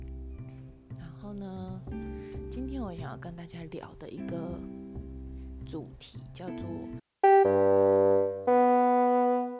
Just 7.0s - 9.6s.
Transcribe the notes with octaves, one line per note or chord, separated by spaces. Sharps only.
G4
G2
B3